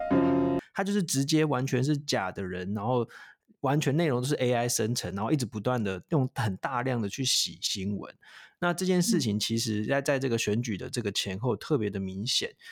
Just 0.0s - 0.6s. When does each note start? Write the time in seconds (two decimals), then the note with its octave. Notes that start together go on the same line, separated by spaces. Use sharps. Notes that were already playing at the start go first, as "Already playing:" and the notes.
Already playing: D#5 F5
0.11 F#2 C#3 F3